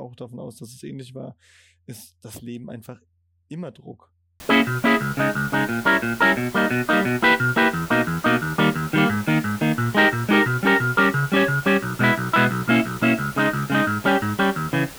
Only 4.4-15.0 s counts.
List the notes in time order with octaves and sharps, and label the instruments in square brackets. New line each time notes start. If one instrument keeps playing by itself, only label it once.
[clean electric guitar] A#3 C#4 E4 G#4
B2
A#3 C#4 E4 G#4
C#2
C#3 G#3 D#4
C#2
C#3 G#3 D#4
A#2
G3 C#4 E4 A#4
A#2
G3 C#4 E4 A#4
B2
G3 A#3 D#4
B2
G3 A#3 D#4
B2
A#3 E4 G4 B4
B2
A#3 E4 G4 B4
E2
B2 A#3 D#4
E2
B2 A#3 D#4
D#2
D#3 G3 A#3
D#2
D#3 G3 A#3
G#2
D#3 A#3
G#2
D#3 A#3
A#2
G#3 D#4 G4 A#4
A#2
G#3 D#4 G4 A#4
B2
G3 C#4 G4 A#4
B2
G3 C#4 G4 A#4
C#3
G3 C#4 G4 C#5
C#3
G3 C#4 G4 C#5
B1
B2 G#3 B3 E4
B1
B2 G#3 B3 E4
B1
B2 A#3 C#4 E4
B1
B2 A#3 C#4 E4
C#2
C#3 G#3 D#4
C#2
C#3 G#3 D#4
G#2
G3 C#4 G4
G#2
G3 C#4 G4
D#2
C#3 E3